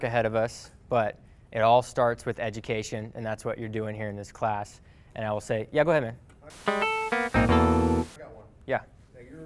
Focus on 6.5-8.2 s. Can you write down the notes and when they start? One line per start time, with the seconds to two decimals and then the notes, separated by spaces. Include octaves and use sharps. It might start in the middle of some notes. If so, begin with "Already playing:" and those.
6.68 G3 G#3
6.82 A4
7.12 A#3 B3
7.34 A#1 G#2 A#3 C4 D#4
7.49 E2 B2 E3 A#3 A4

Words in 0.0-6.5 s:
ahead of us, but it all starts with education, and that's what you're doing here in this class. And I will say, yeah, go ahead, man. I